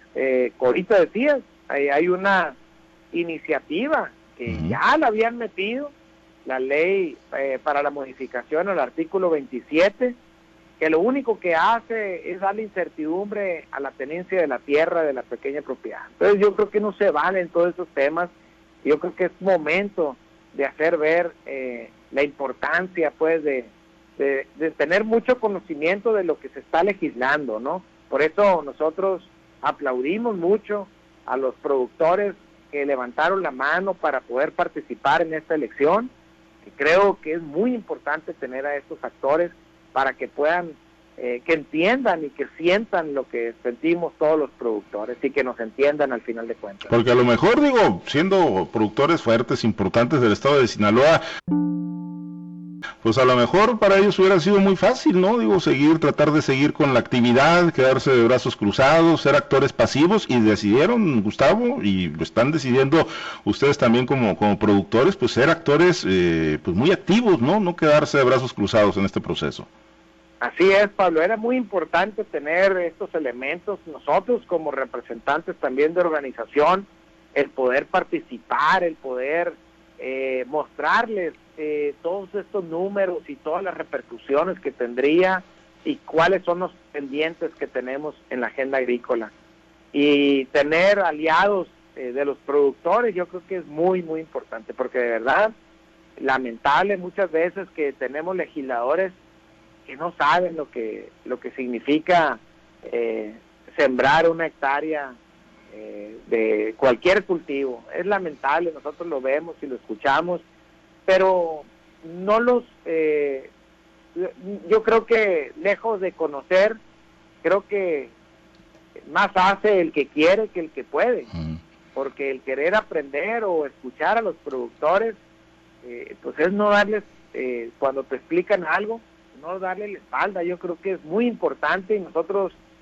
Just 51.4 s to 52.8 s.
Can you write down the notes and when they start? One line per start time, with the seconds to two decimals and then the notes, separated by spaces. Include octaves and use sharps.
51.48 F3 D4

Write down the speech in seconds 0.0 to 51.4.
Eh, ahorita decías, hay, hay, una iniciativa que ya la habían metido la ley eh, para la modificación al artículo 27, que lo único que hace es darle incertidumbre a la tenencia de la tierra de la pequeña propiedad. Entonces yo creo que no se valen todos esos temas, yo creo que es momento de hacer ver eh, la importancia pues de, de, tener mucho conocimiento de lo que se está legislando, ¿no? Por eso nosotros aplaudimos mucho a los productores que levantaron la mano para poder participar en esta elección. Y creo que es muy importante tener a estos actores para que puedan eh, que entiendan y que sientan lo que sentimos todos los productores y que nos entiendan al final de cuentas. Porque a lo mejor, digo, siendo productores fuertes, importantes del estado de Sinaloa,